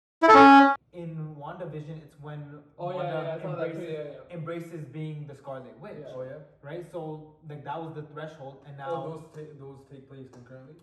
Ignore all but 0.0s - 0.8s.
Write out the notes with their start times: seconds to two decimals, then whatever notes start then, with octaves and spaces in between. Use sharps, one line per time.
0.23 E4
0.28 A4
0.34 C#4